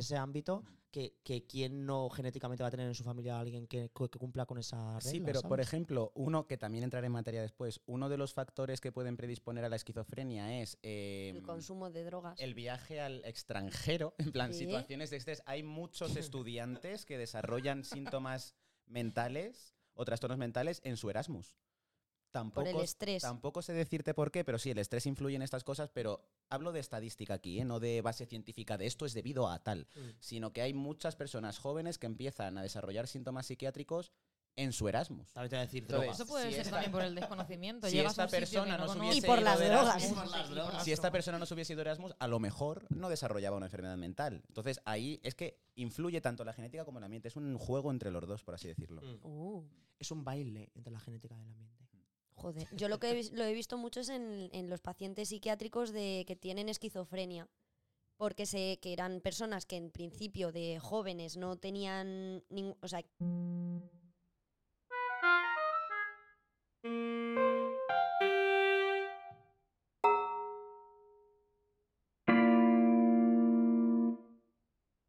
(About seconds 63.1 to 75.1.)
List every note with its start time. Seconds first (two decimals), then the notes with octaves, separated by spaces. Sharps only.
63.20 F3
64.92 B4
65.10 F#5
65.23 F4
65.43 A#5
65.56 D#5
65.72 E6
65.91 G#4
66.85 A#3
67.37 C5
67.89 F5 G5
68.21 G4
70.04 G#4 F#5 A#5 E6
72.28 A#3 E4 F4 D5 B5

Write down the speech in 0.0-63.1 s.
ese ámbito que, que quién no genéticamente va a tener en su familia a alguien que, que cumpla con esa regla. Sí, pero por ejemplo, uno que también entraré en materia después, uno de los factores que pueden predisponer a la esquizofrenia es eh, El consumo de drogas. el viaje al extranjero, en plan Sí. situaciones de estrés. Hay muchos estudiantes que desarrollan síntomas mentales o trastornos mentales en su Erasmus. Tampoco, Por el estrés. Tampoco sé decirte por qué, pero sí, el estrés influye en estas cosas, pero hablo de estadística aquí, ¿eh? no de base científica de esto es debido a tal, Mm. sino que hay muchas personas jóvenes que empiezan a desarrollar síntomas psiquiátricos en su Erasmus. También te voy a decir drogas. Eso puede si ser esta- también por el desconocimiento. si esta persona no no se conoces. hubiese Y por ido las drogas. Erasmus, Y por las drogas. si esta persona no se hubiese ido Erasmus, a lo mejor no desarrollaba una enfermedad mental. Entonces ahí es que influye tanto la genética como el ambiente. Es un juego entre los dos, por así decirlo. Mm. Uh, Es un baile entre la genética del ambiente. Joder. Yo lo que he, lo he visto mucho es en, en los pacientes psiquiátricos de que tienen esquizofrenia. Porque sé que eran personas que en principio de jóvenes no tenían, ningún- o sea,